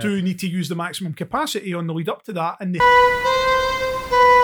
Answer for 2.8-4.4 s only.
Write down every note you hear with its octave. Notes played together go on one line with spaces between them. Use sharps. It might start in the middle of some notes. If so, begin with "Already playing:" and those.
Already playing: B4
C5
B4